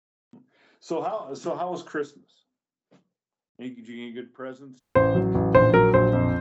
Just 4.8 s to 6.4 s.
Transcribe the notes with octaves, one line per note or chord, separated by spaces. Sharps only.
A1 C5
F#3
A1
A#1 C5
F#3 A#4
A#1 C5
F2